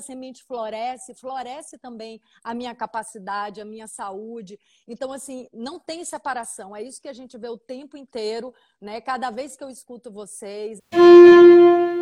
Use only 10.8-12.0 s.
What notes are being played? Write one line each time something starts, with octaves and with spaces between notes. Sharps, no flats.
F4